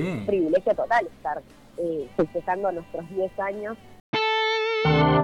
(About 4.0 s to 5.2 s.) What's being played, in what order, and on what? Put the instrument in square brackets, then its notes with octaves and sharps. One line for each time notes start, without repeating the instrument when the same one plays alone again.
[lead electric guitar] A4
[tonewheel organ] D2 F#5 C6 [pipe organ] C3 D4 [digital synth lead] D#3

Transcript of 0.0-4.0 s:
un privilegio total estar eh, festejando nuestros 10 años.